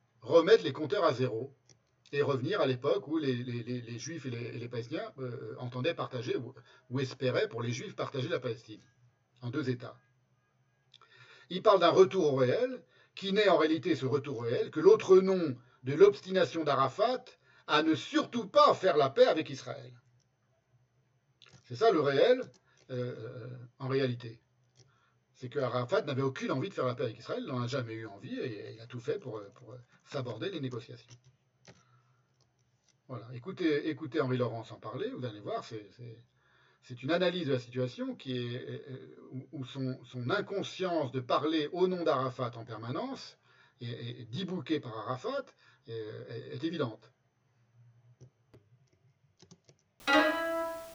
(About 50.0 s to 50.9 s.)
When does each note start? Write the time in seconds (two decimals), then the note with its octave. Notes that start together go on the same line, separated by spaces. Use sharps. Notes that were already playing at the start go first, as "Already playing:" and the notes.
50.08 C#4
50.13 D#4
50.18 E4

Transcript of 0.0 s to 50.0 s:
remettre les compteurs à zéro, et revenir à l'époque où les, Juifs et les, Palestiniens euh, entendaient partager, ou, ou, espéraient pour les Juifs partager la Palestine, en deux États. Il parle d'un retour au réel, qui n'est en réalité ce retour réel que l'autre nom de l'obstination d'Arafat à ne surtout pas faire la paix avec Israël. C'est ça le réel, euh, en réalité. C'est que Arafat n'avait aucune envie de faire la paix avec Israël, il n'en a jamais eu envie et il a tout fait pour, pour s'aborder les négociations. Voilà, écoutez, écoutez Henri Laurence en parler, vous allez voir, c'est une analyse de la situation qui est, où son, inconscience de parler au nom d'Arafat en permanence, et, et par Arafat, est évidente.